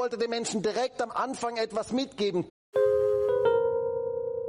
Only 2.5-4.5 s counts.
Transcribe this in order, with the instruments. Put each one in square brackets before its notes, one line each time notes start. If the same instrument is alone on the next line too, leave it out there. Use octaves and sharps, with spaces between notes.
[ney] G#4 [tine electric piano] C5
[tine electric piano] B4
A#4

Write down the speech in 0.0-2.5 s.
wollte den Menschen direkt am Anfang etwas mitgeben.